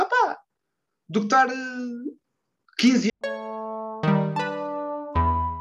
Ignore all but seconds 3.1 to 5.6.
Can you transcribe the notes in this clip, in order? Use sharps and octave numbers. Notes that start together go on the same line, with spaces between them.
A3 C#5
D#3 G3
D4 B4 A5
E2 B5